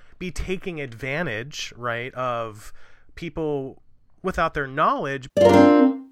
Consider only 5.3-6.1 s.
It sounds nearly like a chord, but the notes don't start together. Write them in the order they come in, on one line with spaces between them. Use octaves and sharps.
D5 F4 A#4 D4 C4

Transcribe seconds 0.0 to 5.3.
be taking advantage, right, of people without their knowledge.